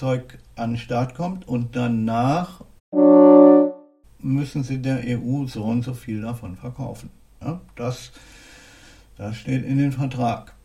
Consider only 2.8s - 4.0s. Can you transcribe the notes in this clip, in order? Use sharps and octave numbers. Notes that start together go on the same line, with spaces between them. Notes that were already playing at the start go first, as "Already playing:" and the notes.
F#3 D4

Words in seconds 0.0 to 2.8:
Zeug an den Start kommt und danach